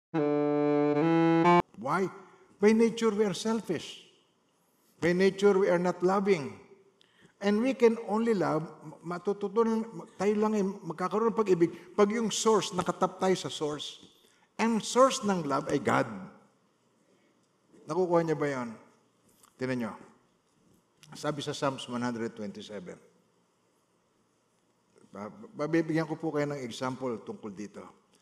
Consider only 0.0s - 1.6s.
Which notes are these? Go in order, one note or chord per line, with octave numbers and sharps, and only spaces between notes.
E3
D3
D3
E3
F3